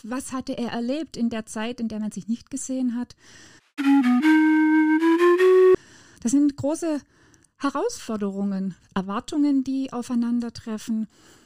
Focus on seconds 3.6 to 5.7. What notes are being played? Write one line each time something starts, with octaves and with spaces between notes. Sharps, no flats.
D4
C#4
B3
D#4
E4
F4
F#4